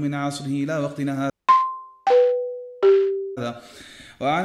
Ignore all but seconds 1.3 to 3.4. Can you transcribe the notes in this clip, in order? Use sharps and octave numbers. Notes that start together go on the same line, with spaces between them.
C6
B4 G5
G4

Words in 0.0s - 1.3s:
من عصره إلى وقتنا